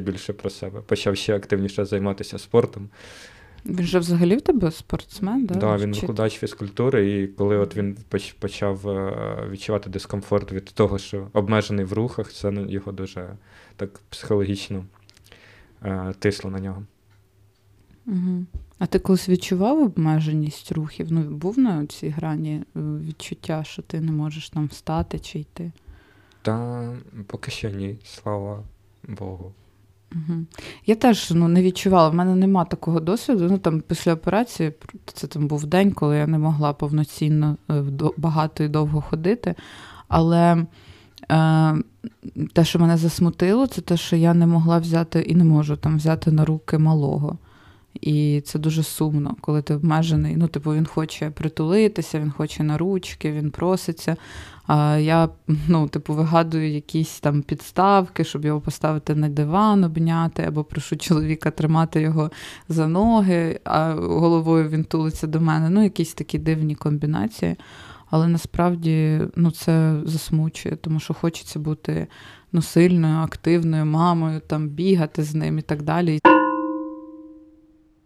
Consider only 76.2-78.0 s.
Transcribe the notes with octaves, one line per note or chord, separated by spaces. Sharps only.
D#4 E4 C5 B5 C6